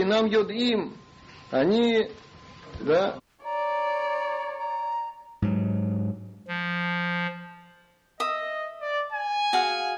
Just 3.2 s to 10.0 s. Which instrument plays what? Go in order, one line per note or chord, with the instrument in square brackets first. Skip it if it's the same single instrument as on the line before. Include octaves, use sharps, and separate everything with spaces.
[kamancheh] C#5 D5 [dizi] A#5
[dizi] A#5
[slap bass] G#2 F#3
[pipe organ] F3
[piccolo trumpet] D#5 [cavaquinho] E5 D#6
[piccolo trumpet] D5
G#5
[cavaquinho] F#4 G#4 F5